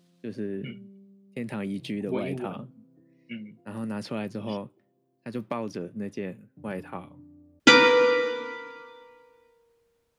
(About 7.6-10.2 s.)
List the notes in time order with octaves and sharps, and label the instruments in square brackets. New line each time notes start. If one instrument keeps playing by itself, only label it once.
[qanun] A#4 B4 B5 D6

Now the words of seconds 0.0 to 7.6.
就是天堂宜居的外套，嗯。然后拿出来之后，他就抱着那件外套，